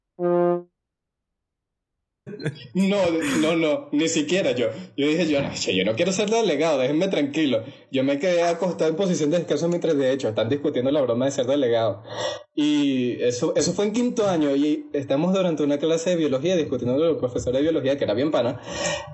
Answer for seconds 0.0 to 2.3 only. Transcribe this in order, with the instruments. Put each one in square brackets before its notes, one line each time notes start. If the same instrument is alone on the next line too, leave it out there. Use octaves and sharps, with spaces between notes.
[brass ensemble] F3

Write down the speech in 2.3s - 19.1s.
no, no, no, ni siquiera yo. Yo dije, yo, yo no quiero ser delegado, déjenme tranquilo. Yo me quedé acostado en posición de descanso mientras de hecho están discutiendo la broma de ser delegado. Y eso, eso fue en quinto año y estamos durante una clase de biología discutiendo con el profesor de biología, que era bien pana